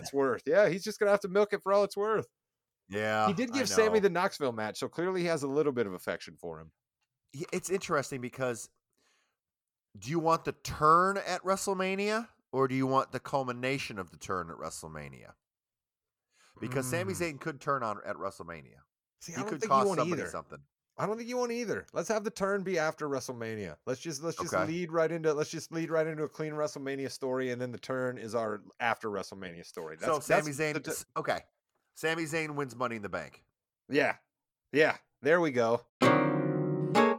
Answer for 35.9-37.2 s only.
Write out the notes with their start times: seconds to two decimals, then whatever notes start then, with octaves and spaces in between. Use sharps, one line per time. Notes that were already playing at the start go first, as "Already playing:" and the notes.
36.02 D3 D#3 F3 F#3 C4
36.95 G#3 A#3 G#4 A4 C#5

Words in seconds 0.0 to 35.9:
it's worth. Yeah, he's just going to have to milk it for all it's worth. Yeah. He did give Sami the Knoxville match, so clearly he has a little bit of affection for him. It's interesting because do you want the turn at WrestleMania or do you want the culmination of the turn at WrestleMania? Because Sami Mm. Zayn could turn on at WrestleMania. See, I don't could think you cost want somebody either. something. I don't think you want either. Let's have the turn be after WrestleMania. Let's just let's just Okay. lead right into let's just lead right into a clean WrestleMania story, and then the turn is our after WrestleMania story. so That's, Sami that's Zayn, okay. Sami Zayn wins Money in the Bank. yeah, yeah. There we go.